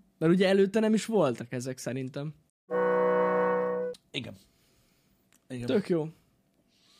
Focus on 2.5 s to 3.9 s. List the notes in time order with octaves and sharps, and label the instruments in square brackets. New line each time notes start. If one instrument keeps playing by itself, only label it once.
[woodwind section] B2 D#3 F#3 F#4 B4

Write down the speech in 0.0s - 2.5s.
Mert ugye előtte nem is voltak ezek szerintem.